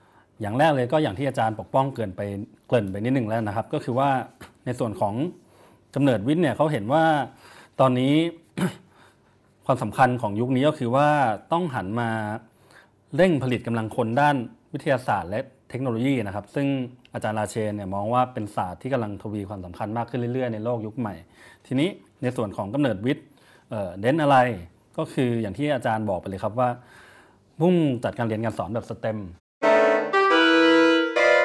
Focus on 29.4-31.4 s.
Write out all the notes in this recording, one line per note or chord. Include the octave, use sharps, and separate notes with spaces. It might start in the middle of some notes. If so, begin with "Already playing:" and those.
D#3 A3 B3 C#4 D4
G4
E4 A#4 B4
F4 B4 C5 D5 D#5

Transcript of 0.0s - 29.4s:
อย่างแรกเลยก็อย่างที่อาจารย์ปกป้องเกรินไปเกริ่นไปนิดหนึ่งแล้วนะครับ ก็คือว่าในส่วนของกำเนิดวิทย์เนี่ยเขาเห็นว่าตอนนี้ความสำคัญของยุคนี้ก็คือว่าต้องหันมาเร่งผลิตกำลังคนด้านวิทยาศาสตร์ และเทคโนโลยีนะครับ ซึ่งอาจารย์ราเชนเนี่ยมองว่าเป็นศาสตร์ที่กำลังทวีความสำคัญมากขึ้นเรื่อยๆในโลกยุคใหม่ทีนี้ในส่วนของกำเนิดวิทย์เอ่น้นอะไรก็คืออย่างที่อาจารย์บอกไปเลยครับว่ามุ่งจัดการเรียนการสอนแบบสเต็ม